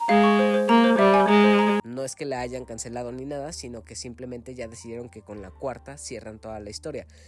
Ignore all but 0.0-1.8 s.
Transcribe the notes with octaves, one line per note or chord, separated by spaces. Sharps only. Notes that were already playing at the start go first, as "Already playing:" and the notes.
Already playing: A#5
G#3 F5
C#6
C5
C5
A#3 A#5
C5
G3 E5
G#5
G#3 A#5
C5
A#5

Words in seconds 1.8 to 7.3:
No es que la hayan cancelado ni nada, sino que simplemente ya decidieron que con la cuarta cierran toda la historia.